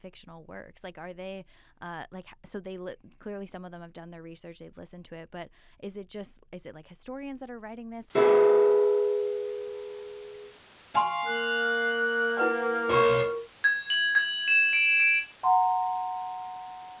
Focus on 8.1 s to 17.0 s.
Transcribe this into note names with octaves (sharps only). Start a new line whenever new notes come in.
G#4 A4 B4 E5
F5 G#5 C6 C#6
A#3 F#6
E4 B4 F#5 F6
F4 A#4 C#5 C6 C#6
G#6
F#7
G#6
E7
D7
D7
F#5 A#5 C6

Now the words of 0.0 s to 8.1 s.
fictional works? Like, are they, uh, like, so they li- clearly some of them have done their research, they've listened to it. But is it just, is it like historians that are writing this?